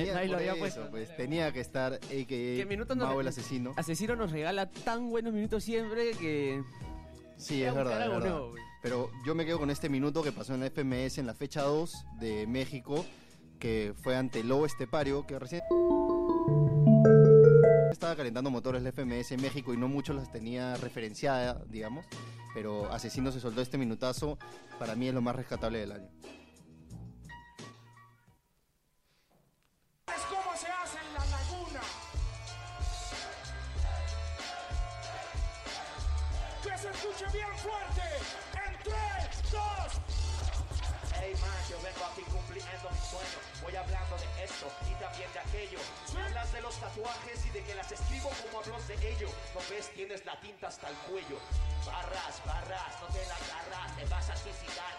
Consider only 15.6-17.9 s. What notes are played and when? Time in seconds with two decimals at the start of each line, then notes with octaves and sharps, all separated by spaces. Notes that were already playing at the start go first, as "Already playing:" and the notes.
Already playing: E5
15.71 F4
15.90 D4
16.09 F4
16.29 E4
16.48 D3
16.67 D3
16.87 A3
17.05 D3 A4 C5
17.25 D3 A4
17.43 D3 A#4
17.63 D3 C5 E5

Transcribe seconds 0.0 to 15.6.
Tenía, nadie lo había eso, puesto. pues, tenía que estar ¿Qué a.k.a. minutos nos Mau el asesino. Asesino nos regala tan buenos minutos siempre que. Sí, es verdad, es verdad. Pero yo me quedo con este minuto que pasó en la FMS en la fecha 2 de México, que fue ante Lobo Estepario, que recién